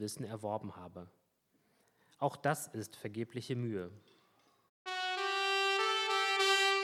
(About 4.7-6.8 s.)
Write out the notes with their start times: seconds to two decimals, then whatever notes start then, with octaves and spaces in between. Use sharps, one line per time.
4.87 F#4
5.18 G4
5.79 A4
6.10 G4
6.39 G4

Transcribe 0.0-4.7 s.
Wissen erworben habe. Auch das ist vergebliche Mühe.